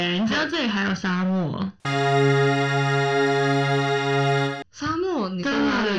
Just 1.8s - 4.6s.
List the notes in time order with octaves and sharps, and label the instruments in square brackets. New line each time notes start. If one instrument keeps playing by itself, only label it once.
[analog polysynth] C#3 G#4 F5 A#6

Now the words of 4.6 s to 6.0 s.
沙漠？你在哪里？